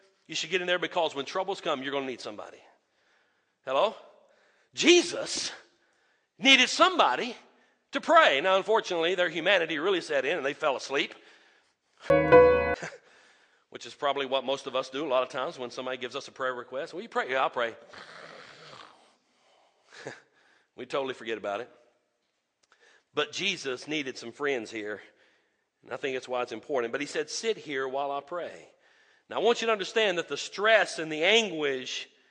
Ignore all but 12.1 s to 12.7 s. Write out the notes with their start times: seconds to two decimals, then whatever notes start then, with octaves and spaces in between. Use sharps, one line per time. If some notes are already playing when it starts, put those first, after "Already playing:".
Already playing: D#2 D#3 B4 C#5
12.32 D#2 B4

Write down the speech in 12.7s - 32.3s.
which is probably what most of us do a lot of times when somebody gives us a prayer request. Will you pray? Yeah, I'll pray. we totally forget about it. But Jesus needed some friends here. And I think that's why it's important. But he said, Sit here while I pray. Now, I want you to understand that the stress and the anguish